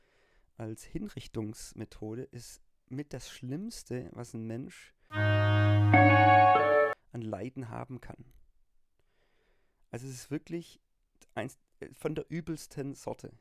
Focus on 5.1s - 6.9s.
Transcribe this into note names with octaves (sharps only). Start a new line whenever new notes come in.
G#2 B2 G#3 D#4
D4 C#5 F#5
F#5 G#5 A#5
A4 D5